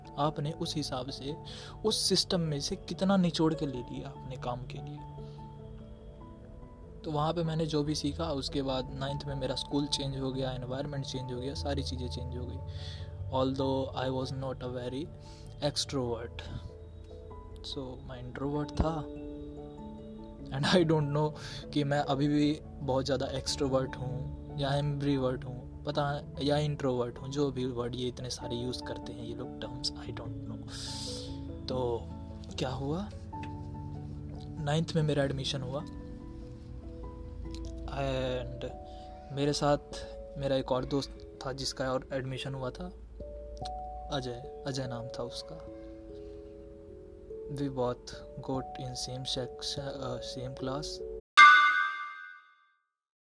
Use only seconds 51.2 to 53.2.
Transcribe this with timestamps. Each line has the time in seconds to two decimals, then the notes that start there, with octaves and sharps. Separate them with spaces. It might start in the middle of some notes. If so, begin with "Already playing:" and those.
51.37 D6 D#6 F#6 G6 C7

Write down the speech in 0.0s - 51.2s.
आपने उस हिसाब से उस सिस्टम में से कितना निचोड़ के ले लिया अपने काम के लिए। तो वहाँ पे मैंने जो भी सीखा, उसके बाद नाइन्थ में मेरा स्कूल चेंज हो गया एनवायरनमेंट चेंज हो गया, सारी चीज़ें चेंज हो गई। Although I was not a very extrovert so मैं इंट्रोवर्ट था। एंड आई डोंट नो कि मैं अभी भी बहुत ज़्यादा एक्सट्रोवर्ट हूँ या एम्ब्रीवर्ट हूँ, पता या इंट्रोवर्ट हूँ, जो भी वर्ड ये इतने सारे यूज़ करते हैं, ये लोग टर्म्स आई डोंट नो तो क्या हुआ? नाइन्थ में मेरा एडमिशन हुआ। एंड मेरे साथ मेरा एक और दोस्त था जिसका और एडमिशन हुआ था। अजय अजय नाम था उसका। वी बहुत got in same same class